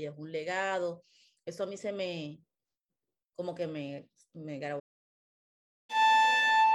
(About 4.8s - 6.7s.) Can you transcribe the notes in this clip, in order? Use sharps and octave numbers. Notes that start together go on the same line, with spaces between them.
A5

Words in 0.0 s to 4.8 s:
ella es un legado, eso a mí se me, como que me, me,